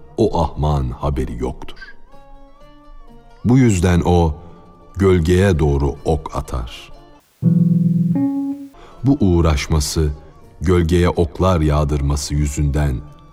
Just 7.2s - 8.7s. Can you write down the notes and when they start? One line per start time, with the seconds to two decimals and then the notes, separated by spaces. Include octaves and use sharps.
7.42 B2 E3 F#3
8.15 C#4